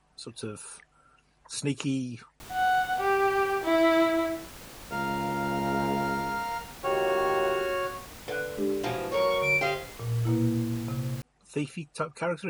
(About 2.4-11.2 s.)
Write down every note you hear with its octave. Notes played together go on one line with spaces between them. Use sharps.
F#5
G4
E4
C#2 A#4 F5 F6
C#2 D#3 F#4 G4 C#5 F6
D3 B4 F#5 F#6
G#3 D4 G4
B2 E3 F3
B2 F#3 A#4 C#5 C#6
D3 D7
G4 C5 D#5 F5
A#2
B2 A#3 E4
C3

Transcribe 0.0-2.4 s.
sort of sneaky,